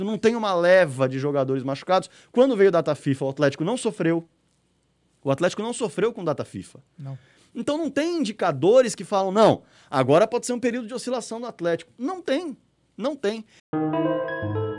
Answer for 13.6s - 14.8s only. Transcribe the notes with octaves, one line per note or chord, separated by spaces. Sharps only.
D#3
E4
C5
G#6
G#2
A4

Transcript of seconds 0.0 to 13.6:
Não tem uma leva de jogadores machucados. Quando veio o data FIFA, o Atlético não sofreu. O Atlético não sofreu com data FIFA. Não. Então não tem indicadores que falam, não, agora pode ser um período de oscilação do Atlético. Não tem. Não tem.